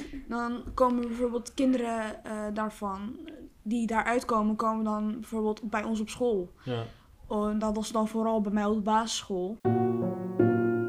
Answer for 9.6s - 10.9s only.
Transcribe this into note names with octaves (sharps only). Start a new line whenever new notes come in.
A#2 F#4
F#3
A#2 F4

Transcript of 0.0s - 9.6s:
Dan komen bijvoorbeeld kinderen eh, daarvan, die daaruit komen, komen dan bijvoorbeeld bij ons op school. Ja. Oh, dat was dan vooral bij mij op de basisschool.